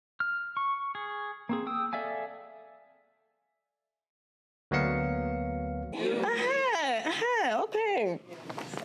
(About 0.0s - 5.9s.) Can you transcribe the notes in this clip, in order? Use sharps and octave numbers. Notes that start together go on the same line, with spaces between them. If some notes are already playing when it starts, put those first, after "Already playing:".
F6
C#6
G#4
A#3 C4 G#4
G5 D#6 E6
A4 D5 E5 F5 G#5
D2 F#3 A#3 B3 F5 C#7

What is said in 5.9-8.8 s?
New uh-huh, uh-huh, okay.